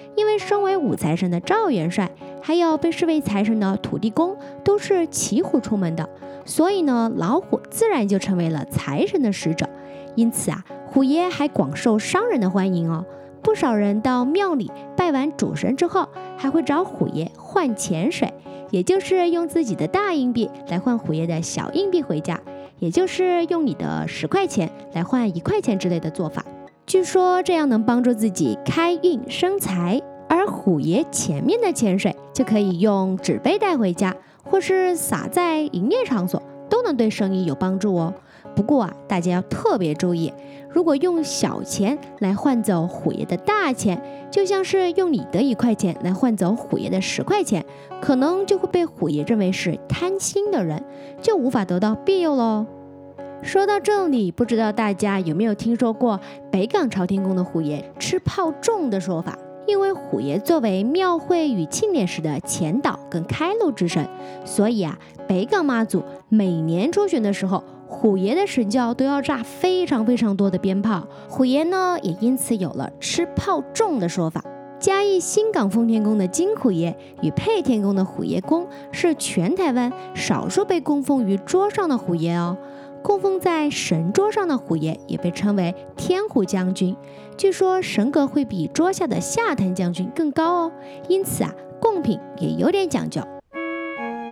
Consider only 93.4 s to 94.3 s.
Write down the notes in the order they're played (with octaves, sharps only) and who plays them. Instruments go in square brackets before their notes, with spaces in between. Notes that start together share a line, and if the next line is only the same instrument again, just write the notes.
[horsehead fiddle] E4 [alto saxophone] C#5
[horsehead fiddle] A#3 G#5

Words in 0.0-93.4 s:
因为身为五财神的赵元帅，还有被视为财神的土地公，都是骑虎出门的，所以呢，老虎自然就成为了财神的使者。因此啊，虎爷还广受商人的欢迎哦。不少人到庙里拜完主神之后，还会找虎爷换钱水，也就是用自己的大硬币来换虎爷的小硬币回家。也就是用你的十块钱来换一块钱之类的做法，据说这样能帮助自己开运生财。而虎爷前面的钱水就可以用纸杯带回家，或是撒在营业场所，都能对生意有帮助哦。不过啊，大家要特别注意，如果用小钱来换走虎爷的大钱，就像是用你的一块钱来换走虎爷的十块钱，可能就会被虎爷认为是贪心的人，就无法得到庇佑喽。说到这里，不知道大家有没有听说过北港朝天宫的虎爷吃炮重的说法？因为虎爷作为庙会与庆典时的前导跟开路之神，所以啊，北港妈祖每年出巡的时候，虎爷的神教都要炸非常非常多的鞭炮。虎爷呢，也因此有了吃炮重的说法。嘉义新港奉天宫的金虎爷与配天宫的虎爷公是全台湾少数被供奉于桌上的虎爷哦。供奉在神桌上的虎爷也被称为天虎将军，据说神格会比桌下的下坛将军更高哦。因此啊，贡品也有点讲究。